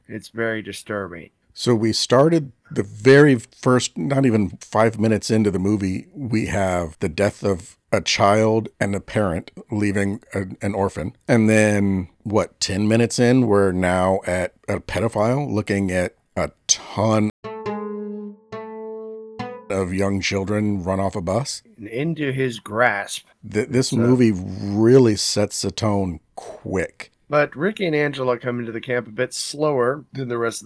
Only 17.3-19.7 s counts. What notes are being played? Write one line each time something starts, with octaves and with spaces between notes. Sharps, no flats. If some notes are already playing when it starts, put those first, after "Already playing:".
A3
G#3
A3
B3